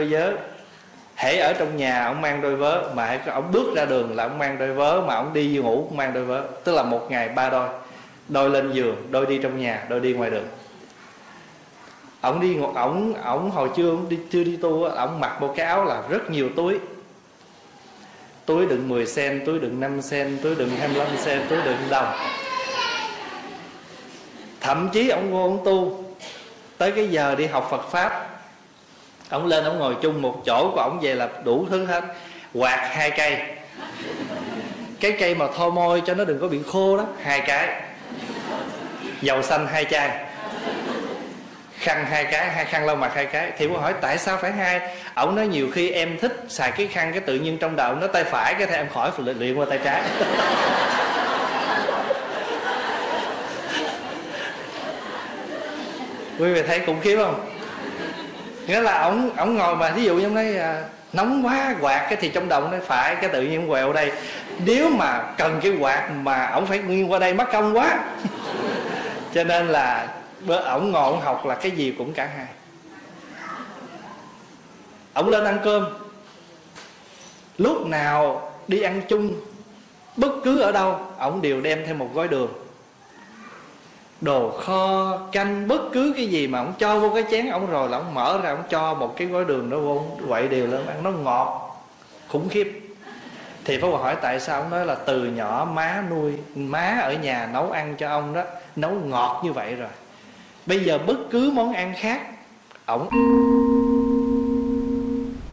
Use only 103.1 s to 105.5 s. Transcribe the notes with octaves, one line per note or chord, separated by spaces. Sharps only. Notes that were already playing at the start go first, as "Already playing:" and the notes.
A#3 C4 A#4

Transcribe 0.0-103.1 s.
vớ, hễ ở trong nhà ông mang đôi vớ, mà ông bước ra đường là ông mang đôi vớ, mà ông đi ngủ cũng mang đôi vớ. Tức là một ngày ba đôi đôi lên giường, đôi đi trong nhà, đôi đi ngoài đường. Ông đi ổng ổng hồi chưa ổng đi, chưa đi tu ổng mặc một cái áo là rất nhiều túi túi đựng 10 sen, túi đựng 5 sen, túi đựng 25 sen, túi đựng đồng. Thậm chí ông ngô, ông tu, tới cái giờ đi học Phật pháp, ông lên ông ngồi chung một chỗ của ông về là đủ thứ hết, quạt hai cây. Cái cây mà thô môi cho nó đừng có bị khô đó, hai cái. Dầu xanh hai chai khăn hai cái hai khăn lau mặt hai cái. Thì tôi hỏi tại sao phải hai? Ổng nói nhiều khi em thích xài cái khăn cái tự nhiên trong đầu nó tay phải cái thì em khỏi phải luyện qua tay trái. Quý vị thấy khủng khiếp không? Nghĩa là ổng ổng ngồi mà ví dụ như nói à, nóng quá quạt cái thì trong đầu nó phải cái tự nhiên quẹo đây. Nếu mà cần cái quạt mà ổng phải nguyên qua đây mất công quá. Cho nên là bữa ổng ngồi ổng học là cái gì cũng cả hai. Ổng lên ăn cơm. Lúc nào đi ăn chung, bất cứ ở đâu, ổng đều đem thêm một gói đường. Đồ kho, canh, bất cứ cái gì mà ổng cho vô cái chén, ổng rồi là ổng mở ra, ổng cho một cái gói đường đó vô quậy đều lên, ăn nó ngọt, khủng khiếp. Thì Pháp Hòa hỏi tại sao ông nói là từ nhỏ má nuôi, má ở nhà nấu ăn cho ông đó, nấu ngọt như vậy rồi bây giờ bất cứ món ăn khác, ổng